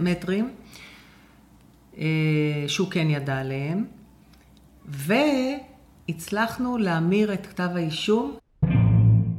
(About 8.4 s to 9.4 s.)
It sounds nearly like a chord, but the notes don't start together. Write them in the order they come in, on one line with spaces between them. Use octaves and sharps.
E3 F3 C4 A2